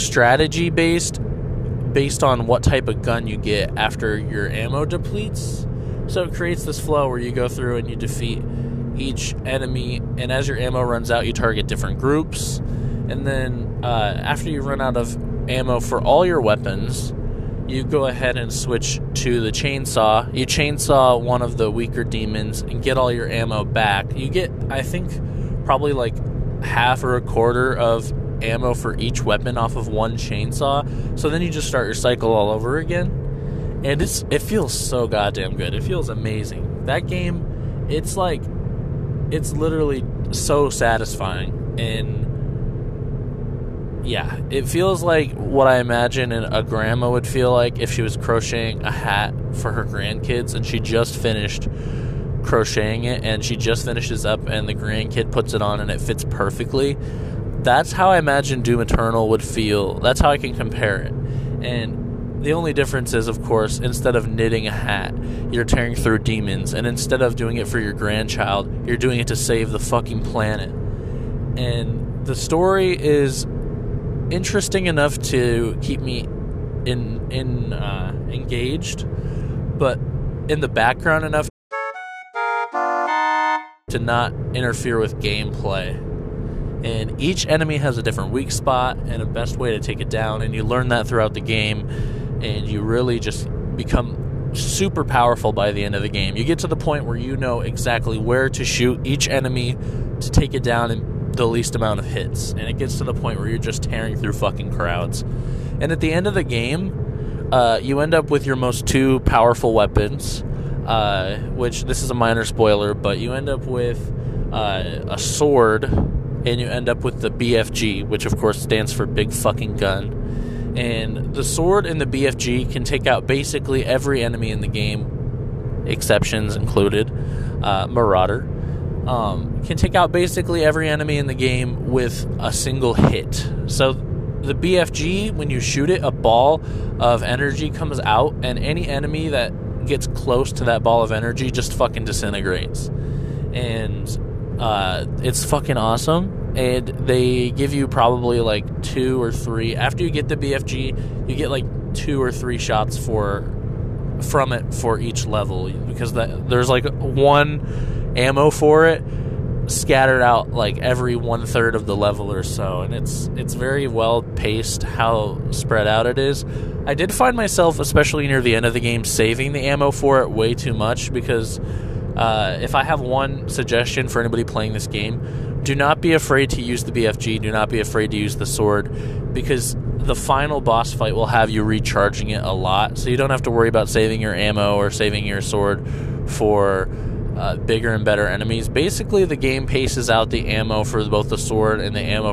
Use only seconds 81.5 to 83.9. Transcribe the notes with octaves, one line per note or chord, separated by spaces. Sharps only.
A4 C#5
F#5
G#4 A#4 F5
B3 D4 F4
D#4 F#5 A5 C6